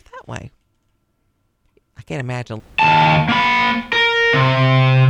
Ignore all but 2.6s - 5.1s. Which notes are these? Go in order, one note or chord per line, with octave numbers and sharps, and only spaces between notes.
D#2 A5
A#3 B5
A#4
C3